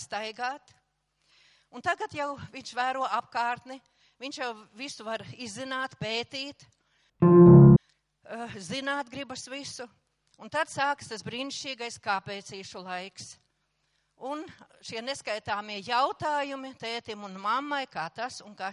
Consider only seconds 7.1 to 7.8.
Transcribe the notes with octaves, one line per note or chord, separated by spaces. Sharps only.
F3
C#2